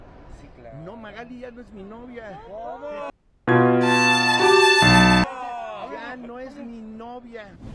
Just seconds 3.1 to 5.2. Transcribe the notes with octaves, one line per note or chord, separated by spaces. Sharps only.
B2 F4 G#6
A5
F#4 G4 A5 D6
B1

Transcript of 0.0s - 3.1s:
Sí, claro. No, Magali ya no es mi novia.